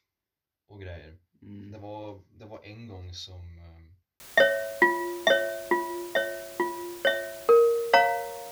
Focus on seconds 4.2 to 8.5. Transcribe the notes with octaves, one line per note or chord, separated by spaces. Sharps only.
C#5 E5
F4
C#5 E5
F4
C#5 E5
F4
C#5 E5
A#4
C#5 F5 A#5